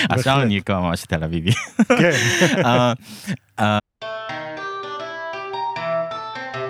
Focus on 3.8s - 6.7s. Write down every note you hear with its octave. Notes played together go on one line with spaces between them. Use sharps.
A3
D#3
G4
D4
E4
G4
A#5
E3
A4
C4
C3